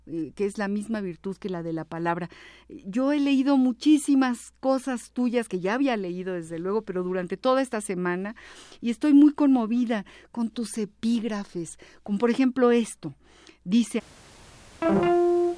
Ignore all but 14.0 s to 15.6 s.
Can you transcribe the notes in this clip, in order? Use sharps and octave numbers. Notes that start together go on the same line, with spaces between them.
E4
G3
F3
F4